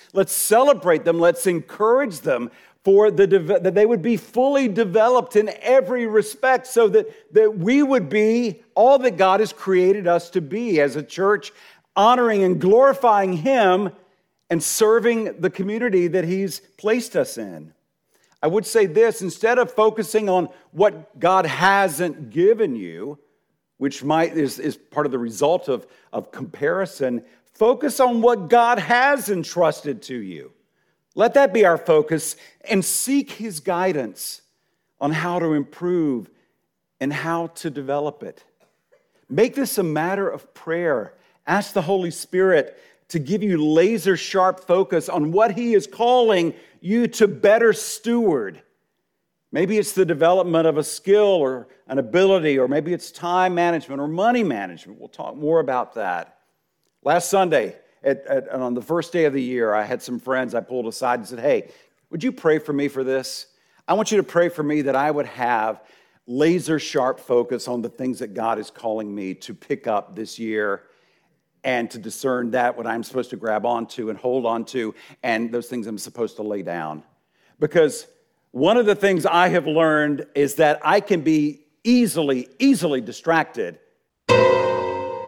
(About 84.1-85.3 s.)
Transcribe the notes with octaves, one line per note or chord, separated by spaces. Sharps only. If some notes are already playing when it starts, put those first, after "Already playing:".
F#2 B4 C5